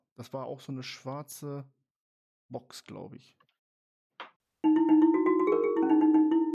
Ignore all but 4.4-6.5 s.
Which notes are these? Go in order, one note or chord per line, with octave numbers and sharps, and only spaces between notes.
D#4
E4
D#4
E4
F#4
F#4
F#4
G#4
A#4
G#4
E4
C#4
D#4
D#4
D#4
E4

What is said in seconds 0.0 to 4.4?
Das war auch so eine schwarze Box, glaube ich.